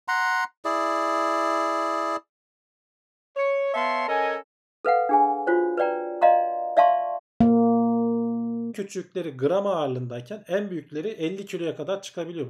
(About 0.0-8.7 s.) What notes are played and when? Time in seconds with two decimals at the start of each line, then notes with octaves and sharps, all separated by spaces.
0.08 F#5 A#5 C6
0.65 E4 G#4 D5
3.36 C#5
3.74 B3 C#5 E5 F5 A5 C6
4.08 C#4 A4 A#4 D#5 G#5
4.85 A4 B4 F5 F#5
5.09 D4 G#4 G#5
5.47 F4 F#4 C5 C#5
5.77 B4 C#5 D5 G5 A#5
6.21 D5 D#5 F5 A#5 C6
6.77 D5 E5 F5 A5 C6 C#6
7.41 A#3